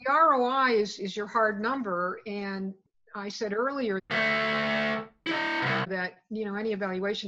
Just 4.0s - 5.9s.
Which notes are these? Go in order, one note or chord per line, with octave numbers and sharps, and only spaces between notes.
D2 A3
E4 D#5
C2 B2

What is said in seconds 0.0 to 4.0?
ROI is, is your hard number. And I said earlier